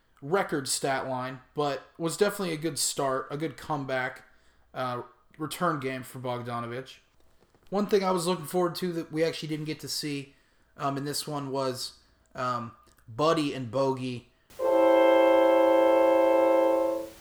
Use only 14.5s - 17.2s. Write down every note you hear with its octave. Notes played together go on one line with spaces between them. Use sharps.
E4 G4 A4 C5 C#5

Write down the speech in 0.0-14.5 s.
record stat line, but was definitely a good start, a good comeback uh, return game for Bogdanovich. One thing I was looking forward to that we actually didn't get to see um, in this one was um, Buddy and Bogey